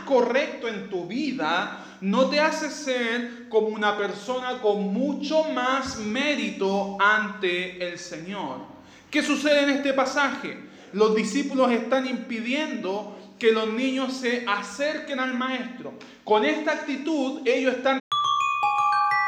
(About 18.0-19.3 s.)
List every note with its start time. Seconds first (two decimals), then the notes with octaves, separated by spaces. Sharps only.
18.12 D6
18.24 C#6
18.40 D#7
18.63 G#5
18.78 D6
18.92 G6
19.11 B6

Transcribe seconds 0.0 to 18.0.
correcto en tu vida no te hace ser como una persona con mucho más mérito ante el Señor. ¿Qué sucede en este pasaje? Los discípulos están impidiendo que los niños se acerquen al maestro. Con esta actitud ellos están